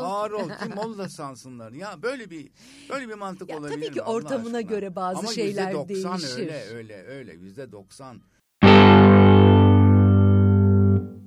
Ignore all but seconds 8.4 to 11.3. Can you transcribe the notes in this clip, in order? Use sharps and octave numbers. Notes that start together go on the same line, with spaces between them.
G2 G3 B3 A4